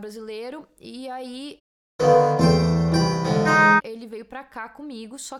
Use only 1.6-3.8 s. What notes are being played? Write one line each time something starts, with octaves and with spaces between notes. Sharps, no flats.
D3 D#3 B3 B4 F5
E2 A3 C5 G5
C2 E3 G5 B5
C#2 D3 F3
G#3 D#4 C5